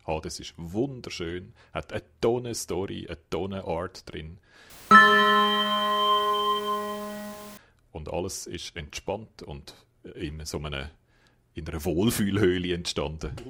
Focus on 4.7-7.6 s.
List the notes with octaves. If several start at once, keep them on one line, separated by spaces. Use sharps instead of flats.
G#3 C6 E6 A6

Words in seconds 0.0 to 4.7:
Hades ist wunderschön, hat eine Tonne Story, eine Tonne Art drin